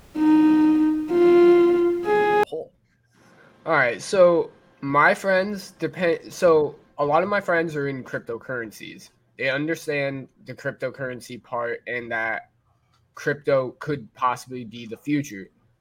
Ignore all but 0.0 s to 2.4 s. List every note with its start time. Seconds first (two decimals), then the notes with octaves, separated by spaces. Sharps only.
0.17 D#4
1.12 F4
2.06 G#4